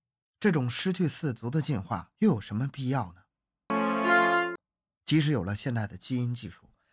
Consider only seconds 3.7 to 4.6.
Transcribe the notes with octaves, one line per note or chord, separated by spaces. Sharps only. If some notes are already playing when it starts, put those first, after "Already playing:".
Already playing: F3 A3 C#4
F4 F5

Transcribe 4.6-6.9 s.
即使有了现代的基因技术，